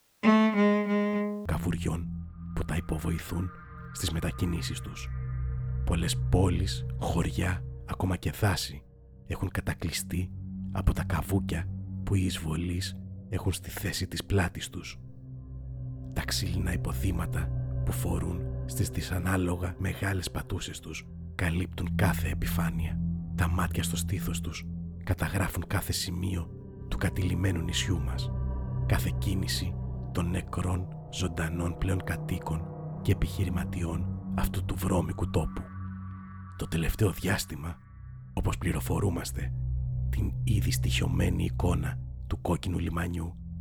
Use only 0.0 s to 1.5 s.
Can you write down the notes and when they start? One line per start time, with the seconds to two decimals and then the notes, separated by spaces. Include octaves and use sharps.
0.23 A3
0.56 G#3
0.87 G#3